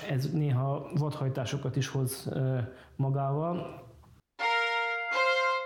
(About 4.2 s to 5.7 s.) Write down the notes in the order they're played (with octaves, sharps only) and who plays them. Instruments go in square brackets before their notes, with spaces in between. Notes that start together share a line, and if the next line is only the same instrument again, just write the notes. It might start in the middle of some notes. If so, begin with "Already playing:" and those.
[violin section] A#4 [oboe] F5
[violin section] C5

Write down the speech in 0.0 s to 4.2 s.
ez néha vadhajtásokat is hoz magával,